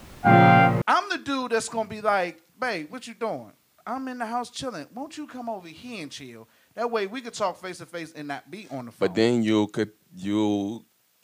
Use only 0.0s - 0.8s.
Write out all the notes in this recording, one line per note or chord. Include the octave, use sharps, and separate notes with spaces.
A#2 C#3 F3 F5 G5